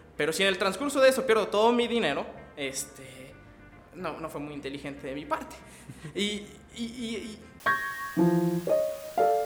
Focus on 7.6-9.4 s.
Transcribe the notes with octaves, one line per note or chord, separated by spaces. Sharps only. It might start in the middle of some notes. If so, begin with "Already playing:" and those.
C#6 G6 G#6 A#6
E3 F3
C#5 D#5
A4 D5 F5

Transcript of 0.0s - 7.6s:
pero si en el transcurso de eso pierdo todo mi dinero, este, no, no fue muy inteligente de mi parte. Y, y, y,